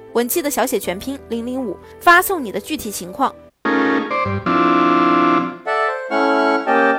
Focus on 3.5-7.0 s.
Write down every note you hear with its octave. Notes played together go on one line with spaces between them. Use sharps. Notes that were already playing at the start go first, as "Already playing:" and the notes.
A3 C#4 D#4 F4 G#4 A#4
C5 D5
G2
F3 C4 D4 E4 F4
A4 D5 E5 F#5
C5
A3 C#4 E4 F#5 C#6 F6
A#3 C#4 G4 D#5 G5 A5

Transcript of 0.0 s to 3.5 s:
文姬的小写全拼零零五，发送你的具体情况，